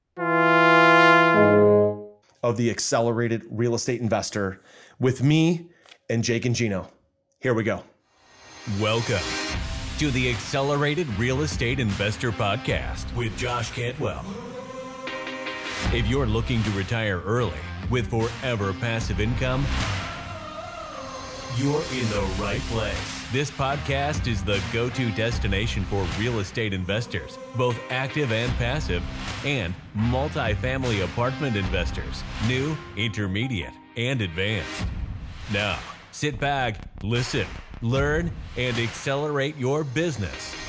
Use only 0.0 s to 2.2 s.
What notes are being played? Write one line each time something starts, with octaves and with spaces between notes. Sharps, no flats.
E3 F4
G#2 G#3